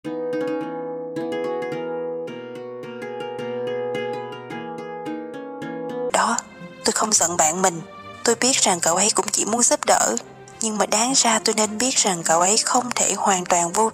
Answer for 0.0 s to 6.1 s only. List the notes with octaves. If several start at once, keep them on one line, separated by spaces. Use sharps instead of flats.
E3 B3 D#4
D#4
C#4
D#4
E3 B3
E3 B3 E4
G#4
F#4
G#4
E3 B3 A#4
B2 A#3 A#4
F#4
B2 A#3 A#4
G#4
A#4
B2 A#3 A#4
G#4
B2 A#3 G#4
B4
A#4
E3 A#3 G#4
G#4
E3 A#3 D#4
C#4
E3 A#3 C#4
B3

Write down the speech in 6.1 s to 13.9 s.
đó. Tôi không giận bạn mình, tôi biết rằng cậu ấy cũng chỉ muốn giúp đỡ, nhưng mà đáng ra tôi nên biết rằng cậu ấy không thể hoàn toàn vô